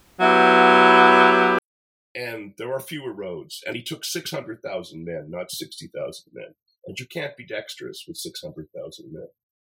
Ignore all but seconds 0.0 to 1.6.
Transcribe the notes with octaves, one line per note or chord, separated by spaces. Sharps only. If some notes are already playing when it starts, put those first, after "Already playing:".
F#3 B3 E4 G4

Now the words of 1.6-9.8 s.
and there are fewer roads. And he took 600,000 men, not 60,000 men. And you can't be dexterous with 600,000 men.